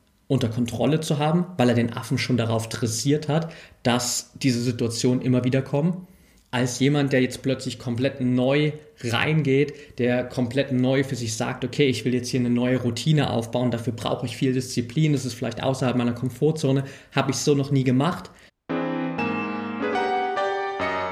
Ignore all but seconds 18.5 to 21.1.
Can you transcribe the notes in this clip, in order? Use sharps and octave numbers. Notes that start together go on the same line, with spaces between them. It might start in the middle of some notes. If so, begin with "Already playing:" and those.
E3 C4 D4 G#4
G#2 A#3 G#5 E7
C#4 D4 G#4 B4
G4 F#5 A#5
G4 D5 G5
F#2 D#5 C#7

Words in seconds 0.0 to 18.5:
unter Kontrolle zu haben, weil er den Affen schon darauf dressiert hat, dass diese Situationen immer wieder kommen als jemand, der jetzt plötzlich komplett neu reingeht, der komplett neu für sich sagt, okay, ich will jetzt hier eine neue Routine aufbauen, dafür brauche ich viel Disziplin, das ist vielleicht außerhalb meiner Komfortzone, habe ich so noch nie gemacht,